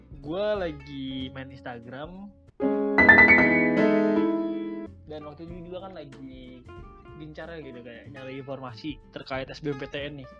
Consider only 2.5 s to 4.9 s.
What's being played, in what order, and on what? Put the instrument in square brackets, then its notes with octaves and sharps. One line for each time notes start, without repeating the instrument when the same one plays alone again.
[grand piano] G#3 C#4 G#4
[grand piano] G#3 B3 E4 G#4 [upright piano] B6
[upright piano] A6
B6
C#7
[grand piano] E3 B3 D#4 G#4 [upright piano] B6
[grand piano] G#3 D#4 A4 E5
E4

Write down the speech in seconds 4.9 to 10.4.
dan waktu itu juga kan lagi gencar gitu kayak nyari informasi terkait SBMPTN nih.